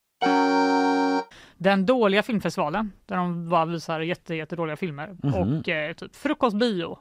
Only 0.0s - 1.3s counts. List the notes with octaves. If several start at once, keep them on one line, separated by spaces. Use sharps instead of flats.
F#3 C#4 A#4 F#5 G5